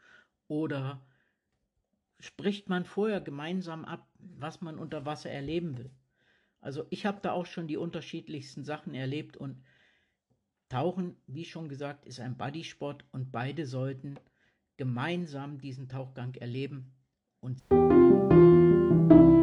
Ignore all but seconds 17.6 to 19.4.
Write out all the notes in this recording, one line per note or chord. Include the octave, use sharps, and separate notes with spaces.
E2 G4
C3 F4
G3
E3 F4
E2
G3
E3
C2 E4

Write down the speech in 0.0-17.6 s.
Oder spricht man vorher gemeinsam ab, was man unter Wasser erleben will? Also ich habe da auch schon die unterschiedlichsten Sachen erlebt und Tauchen, wie schon gesagt, ist ein Bodysport und beide sollten gemeinsam diesen Tauchgang erleben und